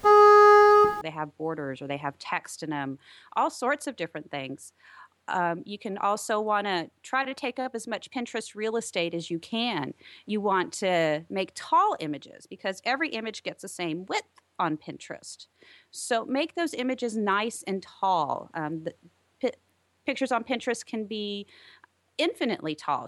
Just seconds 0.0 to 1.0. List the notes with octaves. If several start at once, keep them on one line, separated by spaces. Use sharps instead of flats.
G#4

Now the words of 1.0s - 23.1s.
they have borders or they have text in them all sorts of different things um, you can also want to try to take up as much pinterest real estate as you can you want to make tall images because every image gets the same width on Pinterest. So make those images nice and tall. Um, the p- pictures on Pinterest can be infinitely tall.